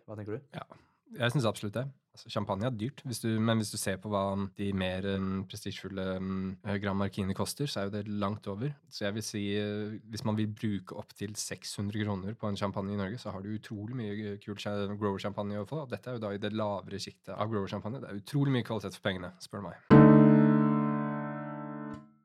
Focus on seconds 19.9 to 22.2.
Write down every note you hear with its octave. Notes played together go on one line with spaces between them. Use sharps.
D3 A3 D#4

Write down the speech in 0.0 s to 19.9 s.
Hva tenker du? Ja, jeg syns absolutt det. Altså, champagne er dyrt, hvis du, men hvis du ser på hva de mer um, prestisjefulle um, Grand Markini koster, så er jo det langt over. Så jeg vil si, uh, hvis man vil bruke opptil 600 kroner på en champagne i Norge, så har du utrolig mye kul grower-champagne å få. Dette er jo da i det lavere sjiktet av grower-champagne. Det er utrolig mye kvalitet for pengene, spør du meg.